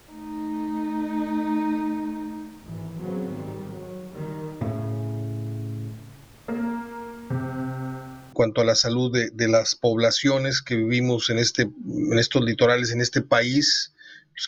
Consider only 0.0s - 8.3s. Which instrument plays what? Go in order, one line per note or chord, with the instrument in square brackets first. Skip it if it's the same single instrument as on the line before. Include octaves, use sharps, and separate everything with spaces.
[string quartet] A3 D#4
[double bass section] G#1 E3
C#3 F#3 B3 C4
G#2 D#3 G3
F#3
D#3 G3
[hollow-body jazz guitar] A2 C#3
[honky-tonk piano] A#3
C3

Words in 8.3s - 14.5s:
cuanto a la salud de, las poblaciones que vivimos en, este, en estos litorales, en este país, los